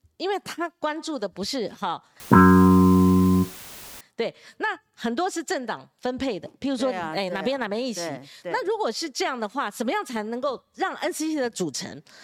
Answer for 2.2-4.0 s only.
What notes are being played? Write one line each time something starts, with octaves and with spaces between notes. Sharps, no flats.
C2 F#2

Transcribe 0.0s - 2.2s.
因为他关注的不是哈